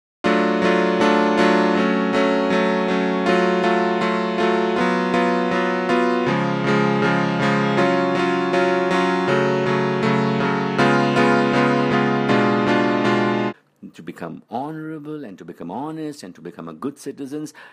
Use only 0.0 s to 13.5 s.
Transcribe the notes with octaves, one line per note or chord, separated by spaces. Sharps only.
F#3 A3 D4 F4
F#3 A3 D4 F4
F#3 A3 D4 F4
F#3 A3 D4 F4
F#3 A3 C#4
F#3 A3 C#4
F#3 A3 C#4
F#3 A3 C#4
F#3 A3 F4
F#3 A3 F4
F#3 A3 F4
F#3 A3 F4
F#3 B3 F4
F#3 B3 F4
F#3 B3 F4
F#3 B3 F4
C#3 F3 G#3
C#3 F3 G#3
C#3 F3 G#3
C#3 F3 G#3
F#3 C#4 F4
F#3 C#4 F4
F#3 C#4 F4
F#3 C#4 F4
C#3 F#3 A3
C#3 F#3 A3
C#3 F#3 A3
C#3 F#3 A3
C#3 G#3 B3 F4
C#3 G#3 B3 F4
C#3 G#3 B3 F4
C#3 G#3 B3 F4
B2 G#3 D4 F4
B2 G#3 D4 F4
B2 G#3 D4 F4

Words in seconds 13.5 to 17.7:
To become honorable and to become honest and to become a good citizens